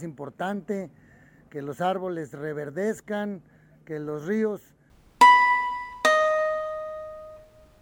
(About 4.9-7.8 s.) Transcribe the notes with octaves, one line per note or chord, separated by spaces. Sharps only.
B5
D#5